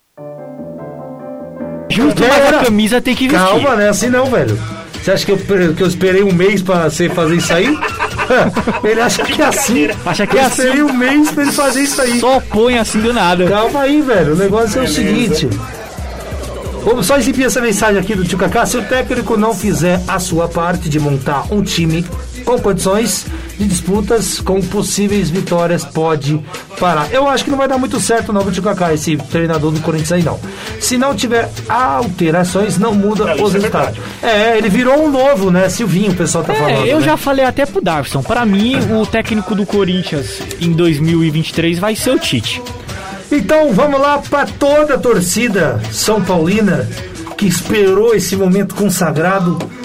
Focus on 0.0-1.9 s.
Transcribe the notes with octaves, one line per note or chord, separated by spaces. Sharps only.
D3 D5
C4 C5
E2 D5
D3 C5 E5
C4 C5
C4 D5
E2 C5
C5
E2 D5